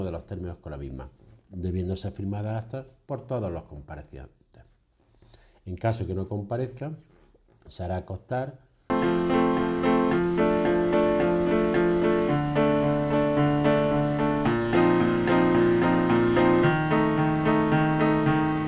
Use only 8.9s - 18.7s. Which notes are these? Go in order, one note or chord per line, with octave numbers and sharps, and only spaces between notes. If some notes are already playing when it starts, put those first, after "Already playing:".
Already playing: F3 A3 C4
F3
A3 C4
F3
A3 C4
F3
A3 D4
F3
A3 D4
F3
A3 D4
F3
A3 D4
D3
A3 D4
D3
A3 D4
D3
A3 D4
D3
A3 D4
A#2
F3 C4 D#4
A#2
F3 C4 D#4
A#2
F3 C4 D#4
A#2
F3 C4 D#4
D#3
A3 D#4
D#3
A3 D#4
D#3
A3 D#4
D#3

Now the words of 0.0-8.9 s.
de los términos con la misma, debiendo ser firmada hasta por todos los comparecientes. En caso que no comparezca, se hará constar